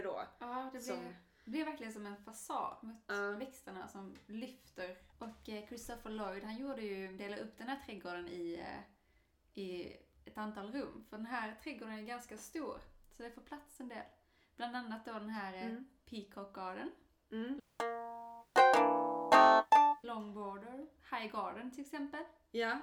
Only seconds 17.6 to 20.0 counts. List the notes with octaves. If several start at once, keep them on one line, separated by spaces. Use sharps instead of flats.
A#3
F#4 C5 G5
E3 A#3 D4
A3 C4 D#4 G4
D4 A5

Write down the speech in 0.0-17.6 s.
då. Ja, det blev, Som- det blev verkligen som en fasad mot Ja. växterna som lyfter. Och eh, Christopher Lloyd, han gjorde ju, delade upp den här trädgården i, eh, i ett antal rum. För den här trädgården är ganska stor, så det får plats en del. Bland annat då den här eh, Mm. Peacock Garden, Mm.